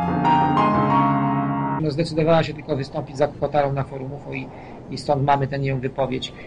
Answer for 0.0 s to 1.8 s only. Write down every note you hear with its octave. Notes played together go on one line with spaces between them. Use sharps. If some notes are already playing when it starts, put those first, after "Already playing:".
Already playing: F2 F5 G#5
G1
G1 G5 A#5
G1
G#3 G#5 C6
C#2
C#3 A#5 C#6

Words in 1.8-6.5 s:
No, zdecydowała się tylko wystąpić za kotarą na forum UFO i, i stąd mamy tę jej wypowiedź.